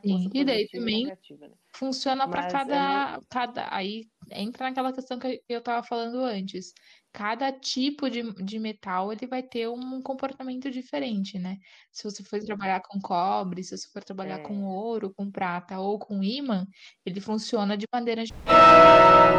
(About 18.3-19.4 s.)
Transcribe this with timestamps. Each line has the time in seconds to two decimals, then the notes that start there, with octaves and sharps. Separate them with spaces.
18.49 B2 E3 F#3 B3 D#4 E5 E6